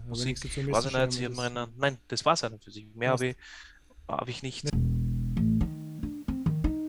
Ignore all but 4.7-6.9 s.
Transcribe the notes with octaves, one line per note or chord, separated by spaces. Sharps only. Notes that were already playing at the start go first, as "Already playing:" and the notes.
E1
A1
D#3
D4
C4
D#3
D#4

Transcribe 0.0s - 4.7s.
Musik, weiß ich nicht, ich meine, nein, das war es einfach für sich. Mehr habe ich, hab ich nicht.